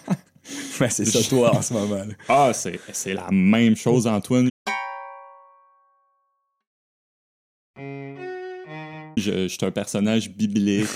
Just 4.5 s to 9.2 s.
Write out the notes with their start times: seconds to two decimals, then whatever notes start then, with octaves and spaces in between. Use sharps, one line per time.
4.67 C#5 G5 A#5 B5
7.76 C#3
8.18 F#4
8.68 D#3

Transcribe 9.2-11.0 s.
Je, je suis un personnage biblique.